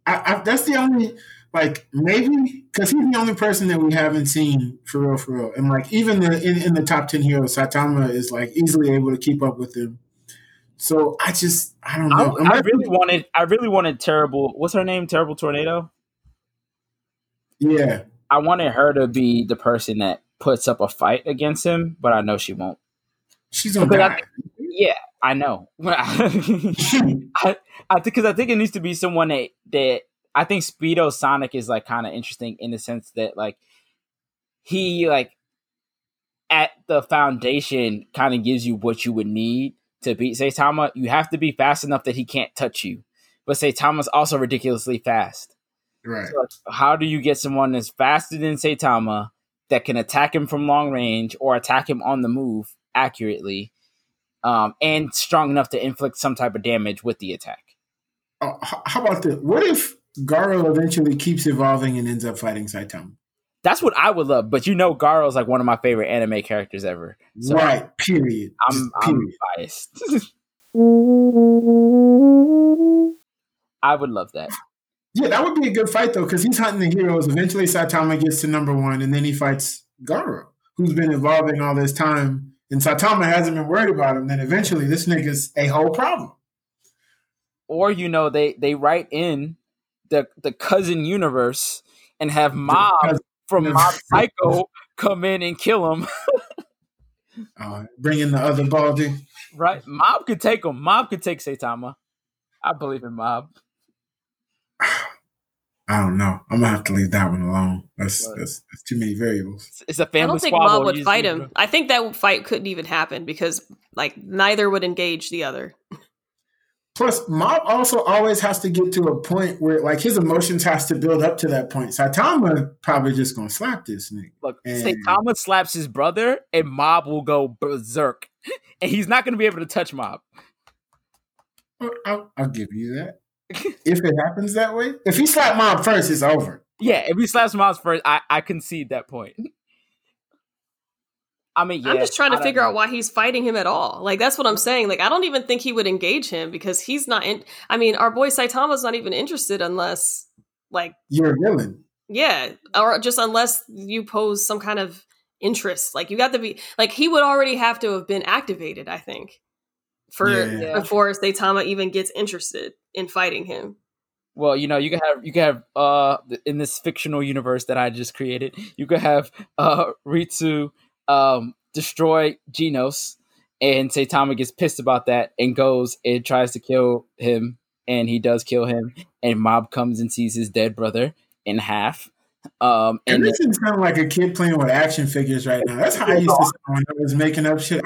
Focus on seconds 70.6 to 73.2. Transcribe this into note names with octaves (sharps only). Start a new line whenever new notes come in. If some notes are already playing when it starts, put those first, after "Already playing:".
A#3
B3
A#3
A#3
B3
C#4
D#4
E4